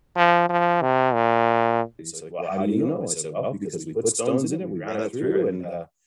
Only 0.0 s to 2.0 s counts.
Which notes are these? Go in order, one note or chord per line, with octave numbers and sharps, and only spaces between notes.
F3
F3
C3
A#2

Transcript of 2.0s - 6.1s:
He's like, well, how do you know? I said, well, because we put stones in it, we ran it through, and uh,